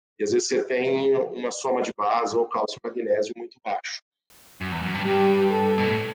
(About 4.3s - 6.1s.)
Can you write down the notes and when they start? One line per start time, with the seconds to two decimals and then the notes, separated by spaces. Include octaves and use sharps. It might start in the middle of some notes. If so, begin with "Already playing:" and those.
4.61 F#2
4.72 E2
4.83 F#2
4.94 G2
5.05 G2 G4
5.51 A4
5.78 B2
5.86 A2